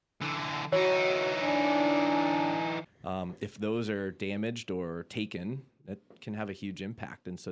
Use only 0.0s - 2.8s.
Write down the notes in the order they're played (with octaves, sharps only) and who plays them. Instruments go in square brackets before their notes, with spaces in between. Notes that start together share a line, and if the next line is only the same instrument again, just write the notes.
[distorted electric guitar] D3 E3
[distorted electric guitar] E3 D#4 [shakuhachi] F#4 [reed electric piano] C#5
[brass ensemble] D4 [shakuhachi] G#5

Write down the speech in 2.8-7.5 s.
Um, if those are damaged or taken, that can have a huge impact, and so